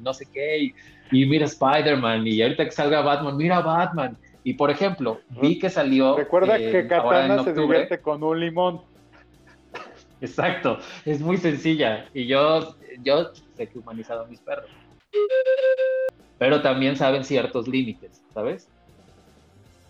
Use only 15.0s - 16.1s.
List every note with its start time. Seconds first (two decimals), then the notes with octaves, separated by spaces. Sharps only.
15.14 G#4
15.29 C5
15.45 C5
15.57 C#5
15.61 C5
15.77 C5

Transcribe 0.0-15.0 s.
no sé qué, y, mira Spider-Man, y ahorita que salga Batman, mira Batman. Y por ejemplo, vi que salió. Recuerda que eh, Katana se divierte con un limón. Exacto, es muy sencilla. Y yo, yo sé que he humanizado a mis perros,